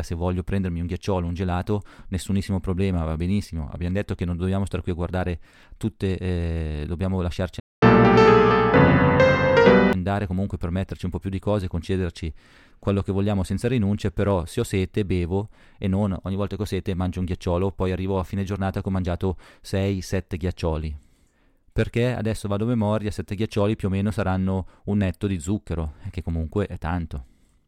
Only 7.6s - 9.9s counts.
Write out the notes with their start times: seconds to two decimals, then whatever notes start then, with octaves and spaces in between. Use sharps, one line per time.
7.82 B1 A#2 G3 A4
8.05 G4
8.17 A4
8.27 G#4
8.51 A4
8.74 G1 F2 C#3 B4
9.20 C5
9.57 A#4
9.66 B1 B2 G3 B4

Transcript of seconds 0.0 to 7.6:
se voglio prendermi un ghiacciolo, un gelato, nessunissimo problema, va benissimo. Abbiamo detto che non dobbiamo stare qui a guardare tutte, eh, dobbiamo lasciarci